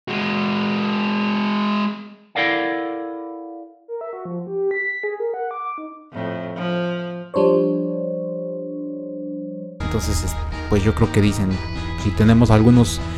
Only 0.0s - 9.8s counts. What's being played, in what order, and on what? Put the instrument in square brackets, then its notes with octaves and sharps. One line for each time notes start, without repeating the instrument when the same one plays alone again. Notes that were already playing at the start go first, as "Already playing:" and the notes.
[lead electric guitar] G#3 F#4
[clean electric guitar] E4 A4 A#4 D5 F5 F#5
[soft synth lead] A#4
E5
F#4
F3
G4
B6
G#4
A#4
F#5
D6
D#4
[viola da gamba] F2 A2
F3
[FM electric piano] F3 G3 D4 C5 C#5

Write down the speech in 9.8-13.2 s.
Entonces, es- pues yo creo que dicen, si tenemos algunos